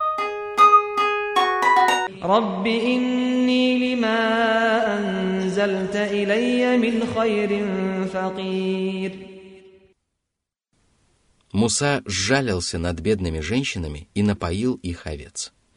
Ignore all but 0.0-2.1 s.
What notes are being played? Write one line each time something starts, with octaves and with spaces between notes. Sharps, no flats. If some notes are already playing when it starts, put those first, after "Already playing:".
Already playing: D#5 D#6
G#4
G#4 D#6
G#4
F#4 C#6
B5
F#4
A#5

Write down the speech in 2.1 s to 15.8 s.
رب إني لما أنزلت إلي من خير فقير Муса сжалился над бедными женщинами и напоил их овец.